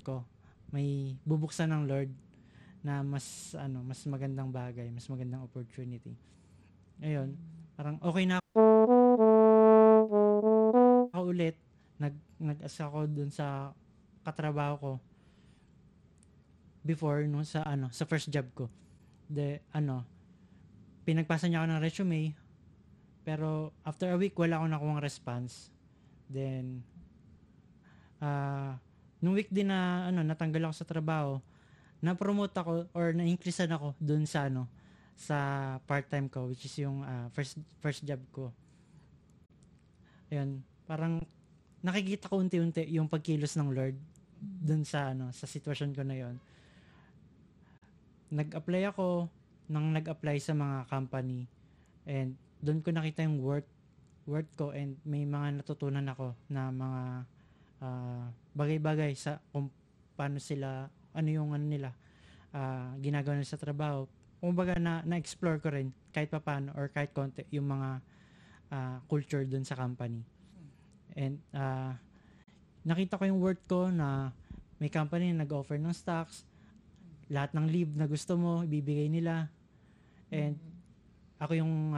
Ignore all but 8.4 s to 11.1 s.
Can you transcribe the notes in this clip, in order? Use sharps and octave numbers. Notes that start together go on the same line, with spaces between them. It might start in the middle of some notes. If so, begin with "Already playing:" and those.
A3
B3
A3
G#3
A3
B3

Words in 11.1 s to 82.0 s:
ako ulit. Nag nag-asa ako dun sa katrabaho ko before no sa ano, sa first job ko. De ano, pinagpasa niya ako ng resume pero after a week wala akong nakuha response. Then uh, nung week din na ano natanggal ako sa trabaho, na-promote ako or na-increasean ako doon sa ano sa part-time ko which is yung uh, first first job ko. Ayun, parang nakikita ko unti-unti yung pagkilos ng Lord doon sa ano sa sitwasyon ko na yon. Nag-apply ako nang nag-apply sa mga company and doon ko nakita yung worth worth ko and may mga natutunan ako na mga uh, bagay-bagay sa kung paano sila ano yung ano nila, ah, ginagawa nila sa trabaho. Kumbaga na, na-explore ko rin kahit papaano or kahit konti yung mga ah, culture dun sa company. And ah, nakita ko yung work ko na may company na nag-offer ng stocks, lahat ng leave na gusto mo, ibibigay nila. And ako yung